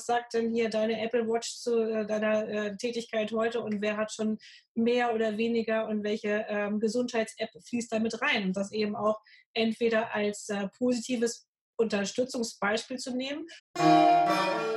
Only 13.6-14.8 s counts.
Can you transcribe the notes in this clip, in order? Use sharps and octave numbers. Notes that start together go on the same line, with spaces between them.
D#3 F4
F#3 E4 D5
A3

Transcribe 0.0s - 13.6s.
sagt denn hier deine Apple Watch zu äh, deiner äh, Tätigkeit heute und wer hat schon mehr oder weniger und welche ähm, Gesundheits-App fließt damit rein. Und das eben auch entweder als äh, positives Unterstützungsbeispiel zu nehmen.